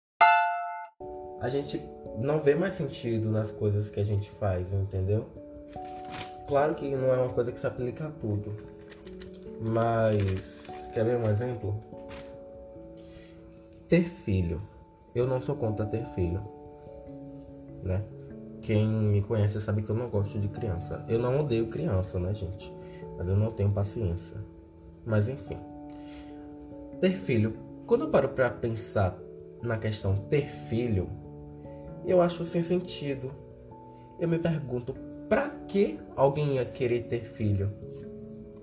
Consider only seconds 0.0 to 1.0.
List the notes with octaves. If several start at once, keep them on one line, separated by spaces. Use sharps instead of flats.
F5 A5 E6 F#6